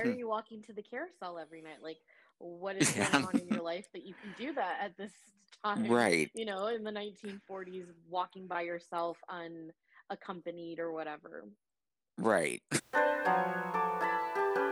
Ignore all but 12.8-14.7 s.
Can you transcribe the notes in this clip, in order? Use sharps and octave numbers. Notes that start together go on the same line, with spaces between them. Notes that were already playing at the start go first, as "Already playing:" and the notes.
C4 D4 B4 C5
F3 F#3 C#5
A4 D6
E4 A5 B5
G4 A5
C#4 G4 B4